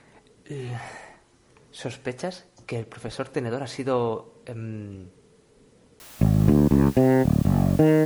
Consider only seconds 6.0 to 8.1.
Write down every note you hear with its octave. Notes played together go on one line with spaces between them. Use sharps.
G#1
D2
C#2
C3
D1
F#1
D#3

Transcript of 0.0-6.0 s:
eh, ¿sospechas que el profesor Tenedor ha sido em,